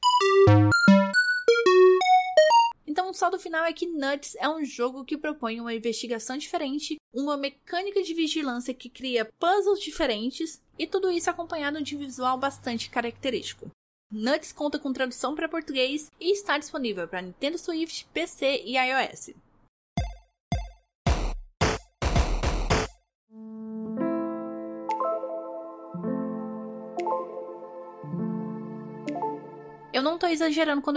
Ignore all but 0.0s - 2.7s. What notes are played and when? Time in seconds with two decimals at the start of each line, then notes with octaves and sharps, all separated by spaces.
0.03 B5
0.20 G4
0.47 G#2
0.72 F6
0.88 G3
1.13 F#6
1.48 A#4
1.66 F#4
2.01 F#5
2.37 D#5
2.50 A#5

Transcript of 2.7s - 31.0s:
então, o saldo final é que Nuts é um jogo que propõe uma investigação diferente, uma mecânica de vigilância que cria puzzles diferentes e tudo isso acompanhado de um visual bastante característico. Nuts conta com tradução para português e está disponível para Nintendo Switch, PC e iOS. Não tô exagerando quando